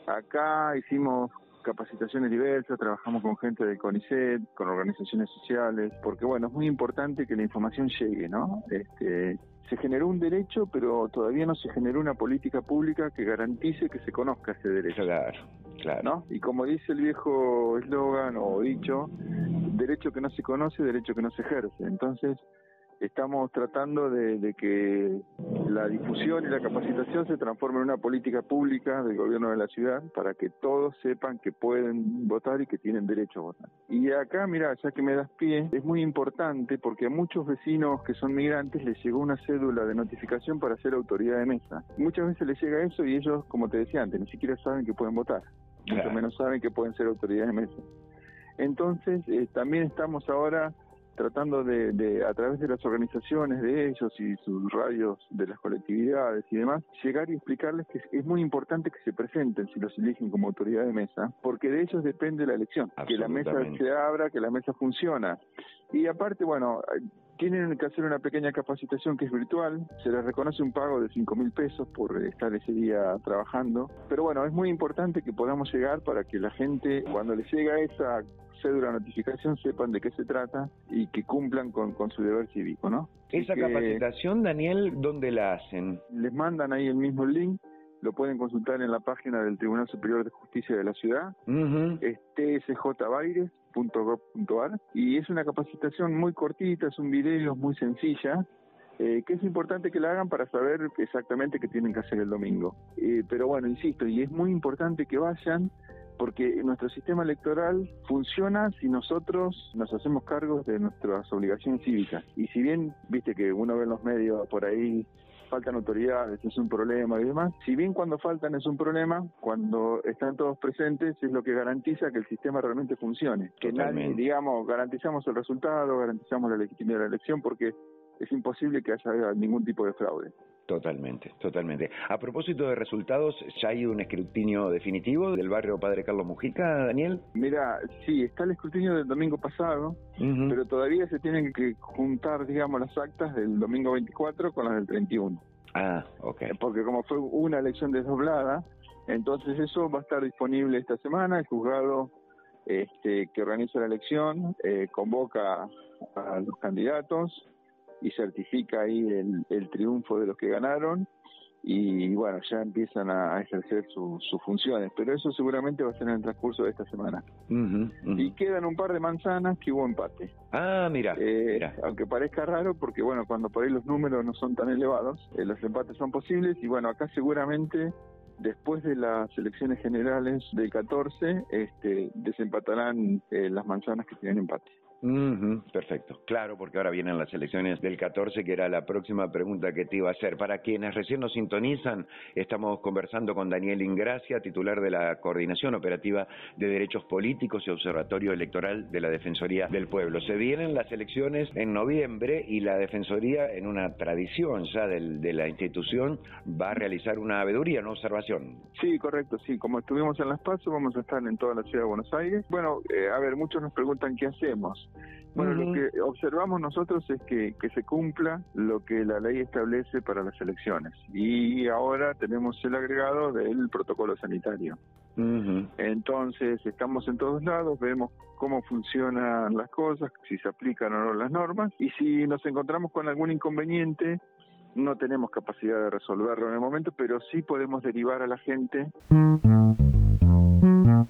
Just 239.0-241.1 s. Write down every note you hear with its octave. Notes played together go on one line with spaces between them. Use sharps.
D#3
A2
C#2
G#1
F2
F#3
A#2